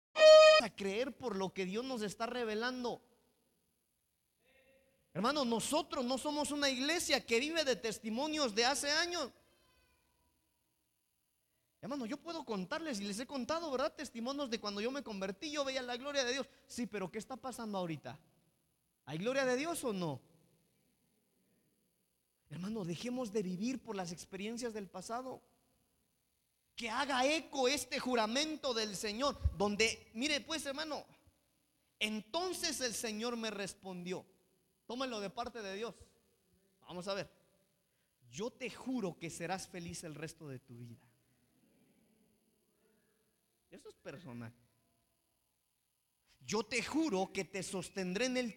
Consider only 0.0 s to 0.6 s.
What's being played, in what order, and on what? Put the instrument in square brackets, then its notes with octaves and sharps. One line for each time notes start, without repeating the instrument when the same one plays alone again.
[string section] D#5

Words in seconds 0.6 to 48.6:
a creer por lo que Dios nos está revelando. Hermano, nosotros no somos una iglesia que vive de testimonios de hace años. Hermano, yo puedo contarles y les he contado, ¿verdad? Testimonios de cuando yo me convertí, yo veía la gloria de Dios. Sí, pero ¿qué está pasando ahorita? ¿Hay gloria de Dios o no? Hermano, dejemos de vivir por las experiencias del pasado. Que haga eco este juramento del Señor, donde, mire pues hermano, entonces el Señor me respondió, tómelo de parte de Dios. Vamos a ver, yo te juro que serás feliz el resto de tu vida. Eso es personal. Yo te juro que te sostendré en el